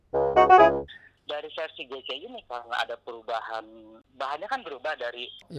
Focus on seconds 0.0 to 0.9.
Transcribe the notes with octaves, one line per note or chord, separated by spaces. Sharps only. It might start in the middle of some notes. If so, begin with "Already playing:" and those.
C#2
C#2 D#4 F#4
F#4
C#2 E4 G#4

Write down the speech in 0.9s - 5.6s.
dari versi GC ini karena ada perubahan bahannya kan berubah dari Oke.